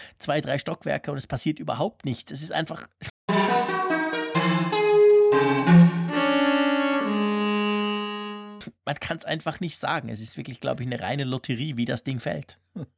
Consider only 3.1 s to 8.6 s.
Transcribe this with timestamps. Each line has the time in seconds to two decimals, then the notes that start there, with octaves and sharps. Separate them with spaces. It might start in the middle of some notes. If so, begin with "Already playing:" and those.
3.29 F#3
3.48 A#3
3.68 F#4
3.90 D#4
4.13 A#4
4.35 D#3
4.72 G#4
5.32 C3
5.67 E3
6.10 C#4 D4
7.04 G#3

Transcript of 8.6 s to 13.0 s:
man kann es einfach nicht sagen. Es ist wirklich, glaube ich, eine reine Lotterie, wie das Ding fällt.